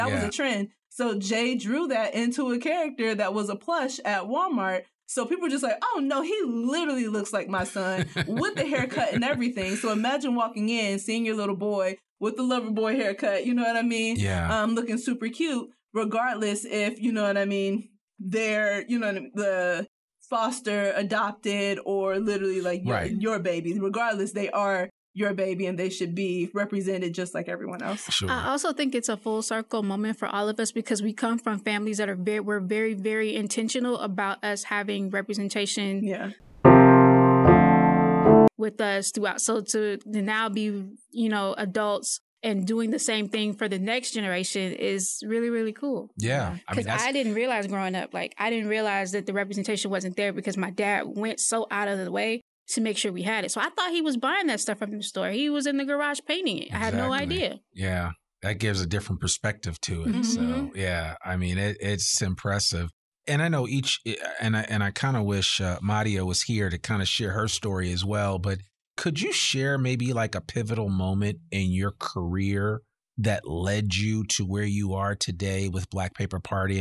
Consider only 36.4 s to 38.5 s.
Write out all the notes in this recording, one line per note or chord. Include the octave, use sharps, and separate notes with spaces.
C3 F3 C4 G4 A#4
F2 D3 F3 A3
D3 A3 E4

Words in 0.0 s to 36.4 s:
That was a trend. So Jay drew that into a character that was a plush at Walmart. So people were just like, oh no, he literally looks like my son with the haircut and everything. So imagine walking in, seeing your little boy with the lover boy haircut. You know what I mean? Yeah. Um, looking super cute, regardless if, you know what I mean, they're, you know, what I mean, the foster adopted or literally like your, Right. your baby. Regardless, they are your baby and they should be represented just like everyone else. Sure. I also think it's a full circle moment for all of us because we come from families that are very, we're very, very intentional about us having representation Yeah.